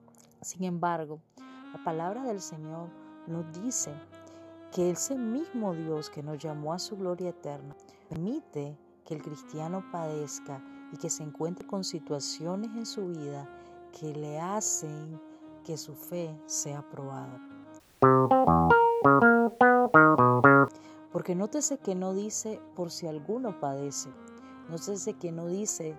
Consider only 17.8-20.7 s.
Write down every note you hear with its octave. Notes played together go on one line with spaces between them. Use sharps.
C3
C4
E2
A#4
C#3
A#3
B3
D#3
B2
C#3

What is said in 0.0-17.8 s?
Sin embargo, la palabra del Señor nos dice que ese mismo Dios que nos llamó a su gloria eterna permite que el cristiano padezca y que se encuentre con situaciones en su vida que le hacen que su fe sea probada.